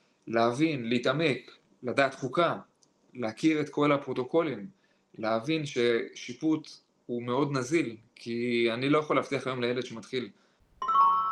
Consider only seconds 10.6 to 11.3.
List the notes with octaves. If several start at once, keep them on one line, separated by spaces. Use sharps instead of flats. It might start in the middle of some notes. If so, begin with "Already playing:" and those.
C6
E6
C#6
A#5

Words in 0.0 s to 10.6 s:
להבין, להתעמק, לדעת חוקה, להכיר את כל הפרוטוקולים, להבין ששיפוט הוא מאוד נזיל, כי אני לא יכול להבטיח היום לילד שמתחיל